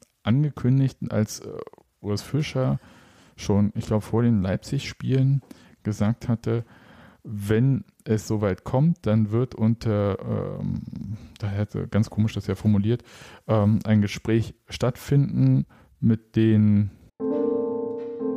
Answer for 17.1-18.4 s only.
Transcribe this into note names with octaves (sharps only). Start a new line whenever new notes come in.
A3 C4
A#3 D4
A#3 D4
A3 C4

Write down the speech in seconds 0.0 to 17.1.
angekündigt, als äh, Urs Fischer schon, ich glaube, vor den Leipzig-Spielen gesagt hatte, wenn es soweit kommt, dann wird unter, ähm, da hätte ganz komisch das ja formuliert, ähm, ein Gespräch stattfinden mit den